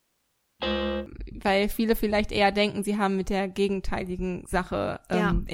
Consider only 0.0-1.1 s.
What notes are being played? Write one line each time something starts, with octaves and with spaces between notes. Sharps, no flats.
C#2 C5 G#5